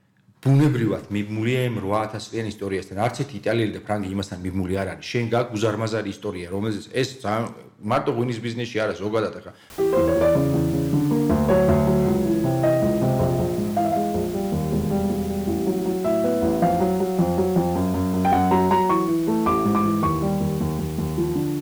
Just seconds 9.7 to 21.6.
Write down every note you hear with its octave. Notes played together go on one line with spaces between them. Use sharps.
E3 G4
E2 C5
C#5
E2
D5
C#3 D5
E2
C#3
D3
A#3
D2
F#3 C#5
D2
F#3
C#2
E3
C3
E3 D#5
C#2
C3
A#1
A#1
G#2
E3 F5
E5
G#3 F5
A#1
G3
D#2
E1
G3
E1
G3
A1
F#3
F#3
A2 E5
B3
A1
F2 F5
F#3
F#3
F2
F#3
F2
F#2
F#2
F#2
G5
F#2 F#5
F#3 A#5
F#3 A#5
E3 C#6
E3
A3
A1 D6
G#2
D6
E3
D#2 C#6
G3
D#2
D#2
D#2
D#2
F3
D3